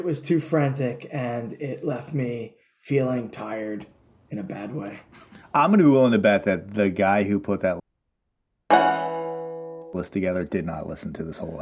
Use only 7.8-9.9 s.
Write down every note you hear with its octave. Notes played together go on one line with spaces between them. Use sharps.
E3 C#4 F#5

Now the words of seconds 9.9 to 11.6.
list together did not listen to this whole